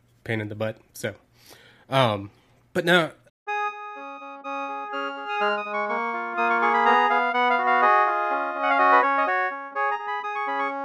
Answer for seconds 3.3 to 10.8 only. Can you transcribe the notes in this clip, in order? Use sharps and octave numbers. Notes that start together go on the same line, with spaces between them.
G#4 D#6
G#4
C#4
C#4
C#4 D#6
G#4
C#4 F6
G#4
D#6
G#3 F6
D#6
G#3
C#6
A#3 C#6
F4
A#3 D#6
C#6
G#4 C#6
B5
B3 A#5
B3 F5
B3 F#5
F5
F#4
F5
G#4 D#5
F4
C#4
C#4
F#5
F5
F#4 D#5
B4
C#4 C#5
D#5
F#4 C#5
C#4
G#4 C#5
A#5
G#4
B5
G#4 D#6
C#6
C#4 B5
C#6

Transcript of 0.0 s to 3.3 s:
pain in the butt. So, Um, but now